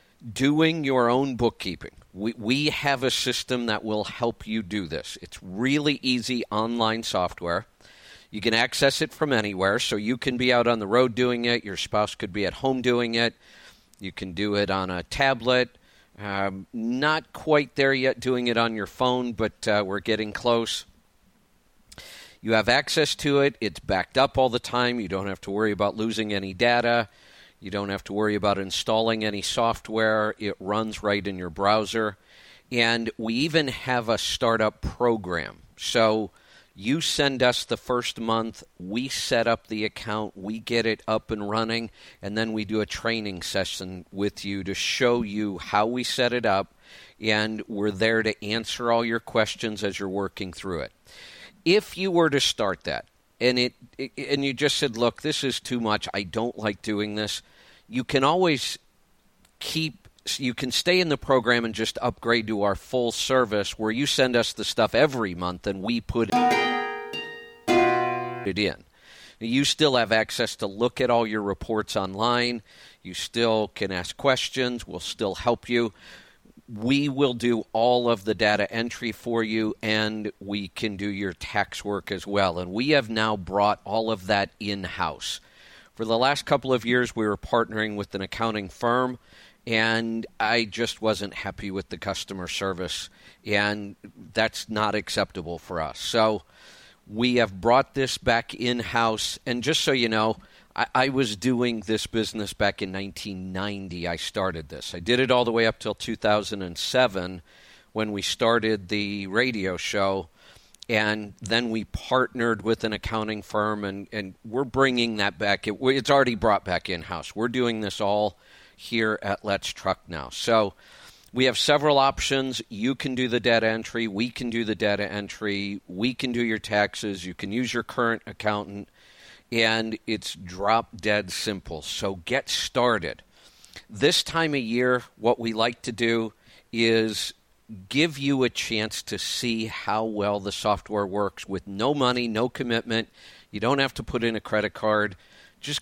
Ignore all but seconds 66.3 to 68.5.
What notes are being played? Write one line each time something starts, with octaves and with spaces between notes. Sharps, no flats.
B3 A#4
G#4 G5 A#5
A#5
B2 F4 B4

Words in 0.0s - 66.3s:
doing your own bookkeeping. We, we have a system that will help you do this. It's really easy online software. You can access it from anywhere, so you can be out on the road doing it. Your spouse could be at home doing it. You can do it on a tablet. Um, not quite there yet doing it on your phone, but uh, we're getting close. You have access to it. It's backed up all the time. You don't have to worry about losing any data. You don't have to worry about installing any software. It runs right in your browser. And we even have a startup program. So you send us the first month, we set up the account, we get it up and running, and then we do a training session with you to show you how we set it up, and we're there to answer all your questions as you're working through it. If you were to start that, and it, and you just said, "Look, this is too much. I don't like doing this." You can always keep you can stay in the program and just upgrade to our full service where you send us the stuff every month and we put